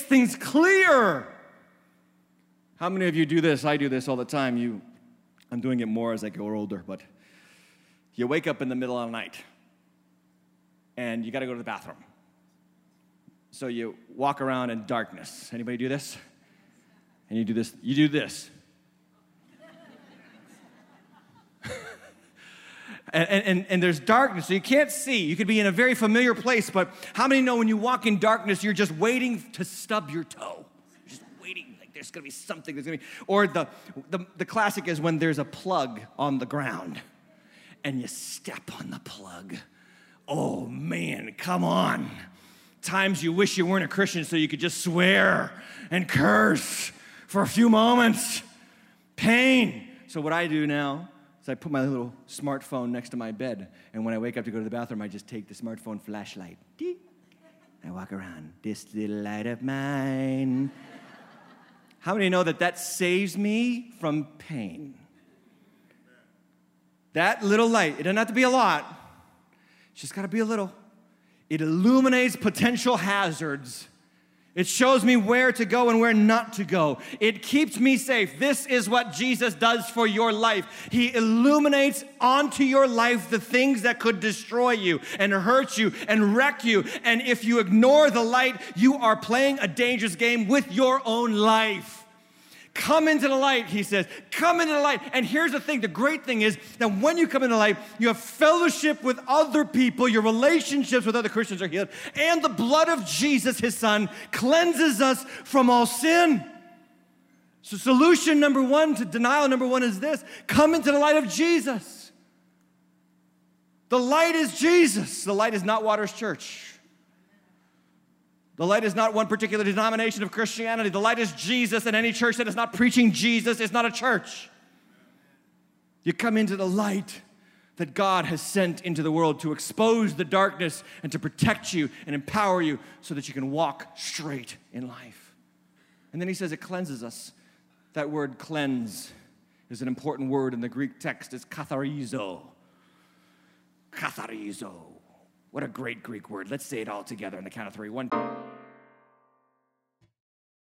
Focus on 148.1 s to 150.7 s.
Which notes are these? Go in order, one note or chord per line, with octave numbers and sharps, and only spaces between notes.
C3 A3 A#3 D4 C6 D#6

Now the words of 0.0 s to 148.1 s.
things clear. How many of you do this? I do this all the time. You, I'm doing it more as I get older, but you wake up in the middle of the night and you got to go to the bathroom. So you walk around in darkness. Anybody do this? And you do this. You do this. And, and, and there's darkness, so you can't see. You could be in a very familiar place, but how many know when you walk in darkness, you're just waiting to stub your toe? You're just waiting, like there's gonna be something, there's gonna be, or the, the, the classic is when there's a plug on the ground and you step on the plug. Oh man, come on. Times you wish you weren't a Christian so you could just swear and curse for a few moments. Pain. So, what I do now I put my little smartphone next to my bed, and when I wake up to go to the bathroom, I just take the smartphone flashlight. I walk around, this little light of mine. How many know that that saves me from pain? That little light, it doesn't have to be a lot, Just got to be a little. It illuminates potential hazards. It shows me where to go and where not to go. It keeps me safe. This is what Jesus does for your life. He illuminates onto your life the things that could destroy you and hurt you and wreck you. And if you ignore the light, you are playing a dangerous game with your own life. Come into the light, he says. Come into the light. And here's the thing the great thing is that when you come into the light, you have fellowship with other people, your relationships with other Christians are healed, and the blood of Jesus, his son, cleanses us from all sin. So, solution number one to denial number one is this come into the light of Jesus. The light is Jesus. The light is not Waters Church. The light is not one particular denomination of Christianity. The light is Jesus, and any church that is not preaching Jesus is not a church. You come into the light that God has sent into the world to expose the darkness and to protect you and empower you so that you can walk straight in life. And then he says it cleanses us. That word cleanse is an important word in the Greek text. It's katharizo. Katharizo. What a great Greek word. Let's say it all together on the count of three. One,